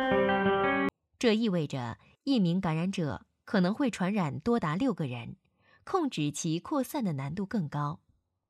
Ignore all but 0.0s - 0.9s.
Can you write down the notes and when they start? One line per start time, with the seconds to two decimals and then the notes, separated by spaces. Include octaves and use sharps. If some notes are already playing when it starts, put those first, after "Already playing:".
Already playing: C4
0.11 G3
0.29 G4
0.46 G3
0.64 C#4